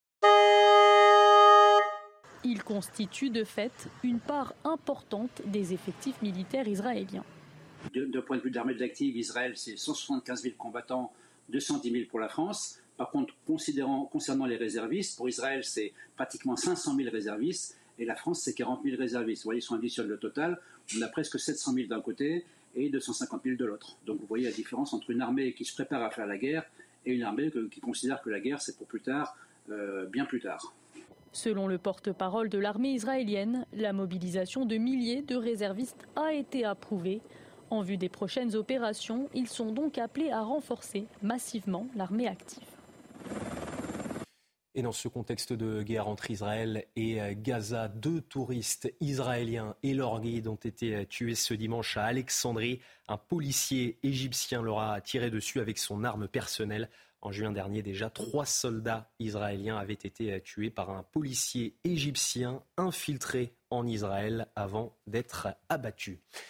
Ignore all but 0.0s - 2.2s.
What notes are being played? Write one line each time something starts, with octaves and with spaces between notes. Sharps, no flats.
G#4 D#5